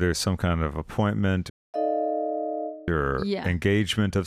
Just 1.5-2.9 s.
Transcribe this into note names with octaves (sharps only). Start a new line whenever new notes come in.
D#4 A4 D5 D#5 F5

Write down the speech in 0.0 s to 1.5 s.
there's some kind of appointment